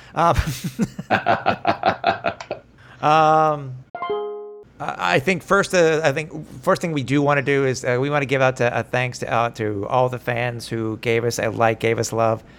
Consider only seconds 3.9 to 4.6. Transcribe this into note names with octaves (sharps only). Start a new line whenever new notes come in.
F5
C6
G#4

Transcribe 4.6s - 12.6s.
I think first, uh, I think first thing we do want to do is uh, we want to give out uh, thanks to, uh, to all the fans who gave us a like, gave us love